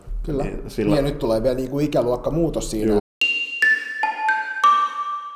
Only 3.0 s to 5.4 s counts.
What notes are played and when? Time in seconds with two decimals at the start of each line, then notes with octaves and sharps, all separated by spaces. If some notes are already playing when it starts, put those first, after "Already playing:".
3.21 F7
3.62 A6
4.03 A5
4.29 G6
4.64 D6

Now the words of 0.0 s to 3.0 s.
Kyllä. Niin Sillä... Ja nyt tulee vielä niin kuin ikäluokka muutos siinä, Juu.